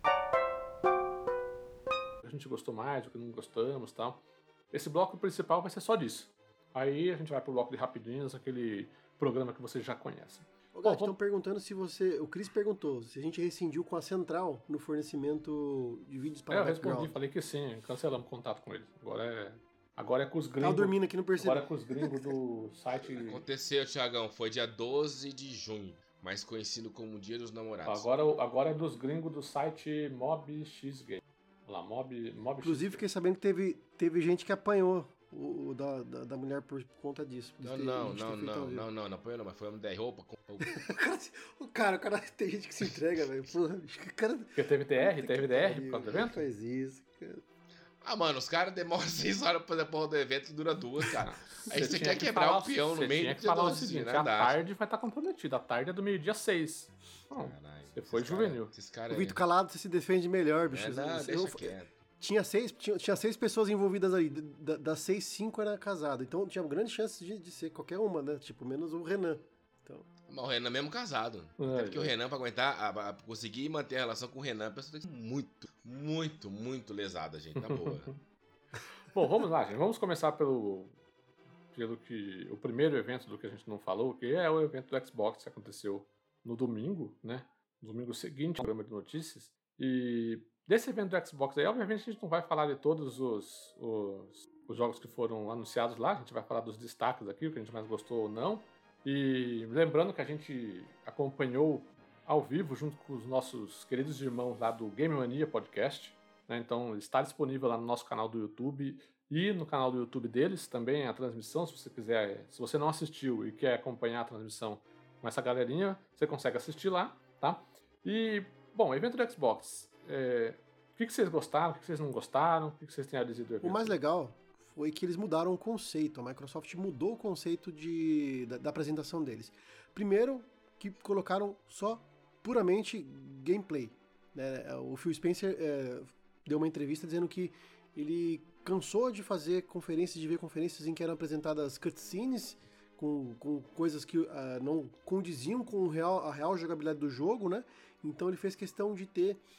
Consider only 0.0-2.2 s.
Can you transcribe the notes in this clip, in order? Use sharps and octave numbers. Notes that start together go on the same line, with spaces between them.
C#5 D5 F#5 A5 A#5 D6
C5 E5 C6
F#4 C5 F5 G5 D6
B4
C5 D#6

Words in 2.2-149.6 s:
que a gente gostou mais, o que não gostamos tal. Esse bloco principal vai ser só disso. Aí a gente vai pro bloco de rapidinhos, aquele programa que vocês já conhecem. Ô, Bom, estão vamos- perguntando se você. O Cris perguntou se a gente rescindiu com a central no fornecimento de vídeos É, para eu o background. respondi, falei que sim, cancelamos o contato com eles. Agora é, agora é com os Tava gringos. dormindo aqui, não percebi. Agora é com os gringos do site. Aconteceu, Thiagão, foi dia 12 de junho. mais conhecido como Dia dos Namorados. Agora, agora é dos gringos do site MobXGame. Lá, Mob, Mob Inclusive, fiquei sabendo que teve, teve gente que apanhou o, o da, da, da, mulher por conta disso. Não, não, não, não, não, não, não, apanhou não, mas foi uma MDR roupa. o cara, o cara, tem gente que se entrega, velho. Cara. Porque teve DR, teve DR por causa do evento? faz isso, cara. Ah, mano, os caras demoram seis horas pra fazer a porra do evento e dura duas, cara. Aí você quer que quebrar o peão no meio tinha que falar o seguinte, né? a tarde vai estar comprometida. A tarde é do meio-dia seis. Caralho, você foi juvenil. Cara, o Vitor Calado você se defende melhor, bicho. É, não, deixa eu, quieto. Tinha seis, tinha, tinha seis pessoas envolvidas ali. Da, das seis, cinco era casado. Então tinha grande chance de, de ser qualquer uma, né? Tipo, menos o Renan. Então... Mas o Renan mesmo casado. É, porque é. o Renan, pra aguentar, a, a, conseguir manter a relação com o Renan, a pessoa tem que ser muito, muito, muito lesada, gente. Na boa. Bom, vamos lá, gente. Vamos começar pelo, pelo que o primeiro evento do que a gente não falou, que é o evento do Xbox que aconteceu no domingo, né? No domingo seguinte, programa de notícias. E desse evento do Xbox aí, obviamente a gente não vai falar de todos os, os, os jogos que foram anunciados lá, a gente vai falar dos destaques aqui, o que a gente mais gostou ou não. E lembrando que a gente acompanhou ao vivo junto com os nossos queridos irmãos lá do Game Mania Podcast. Né? Então está disponível lá no nosso canal do YouTube e no canal do YouTube deles também a transmissão. Se você quiser, se você não assistiu e quer acompanhar a transmissão com essa galerinha, você consegue assistir lá, tá? E bom, evento do Xbox. É, o que, vocês gostaram? O que, vocês não gostaram? O que, que vocês têm a dizer do evento? O mais legal foi que eles mudaram o conceito. A Microsoft mudou o conceito de, da, da apresentação deles. Primeiro, que colocaram só puramente gameplay. Né? O Phil Spencer é, deu uma entrevista dizendo que ele cansou de fazer conferências, de ver conferências em que eram apresentadas cutscenes com, com coisas que uh, não condiziam com real, a real jogabilidade do jogo, né? Então ele fez questão de ter